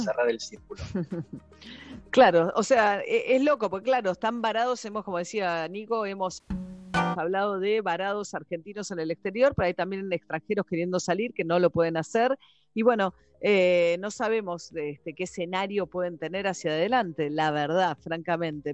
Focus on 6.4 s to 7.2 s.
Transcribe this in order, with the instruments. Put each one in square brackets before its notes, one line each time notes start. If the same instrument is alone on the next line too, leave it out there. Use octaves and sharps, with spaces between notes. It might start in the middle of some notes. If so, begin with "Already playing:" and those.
[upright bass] F#3
[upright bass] F3 [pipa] B3 D4 G4 A#4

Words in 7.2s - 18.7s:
hablado de varados argentinos en el exterior, pero hay también extranjeros queriendo salir que no lo pueden hacer. Y bueno, eh, no sabemos este, qué escenario pueden tener hacia adelante, la verdad, francamente.